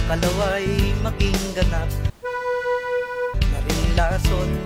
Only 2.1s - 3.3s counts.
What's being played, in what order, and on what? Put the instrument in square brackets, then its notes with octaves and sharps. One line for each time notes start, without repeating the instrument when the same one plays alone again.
[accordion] B4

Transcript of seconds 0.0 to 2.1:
makalaway maging ganap